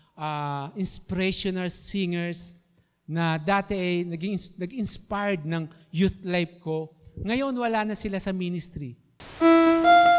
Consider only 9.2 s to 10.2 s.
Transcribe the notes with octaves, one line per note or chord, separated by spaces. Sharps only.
E4
F5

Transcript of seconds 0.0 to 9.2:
uh, inspirational singers, na dati ay naging, nag-inspired ng youth life ko. Ngayon, wala na sila sa ministry.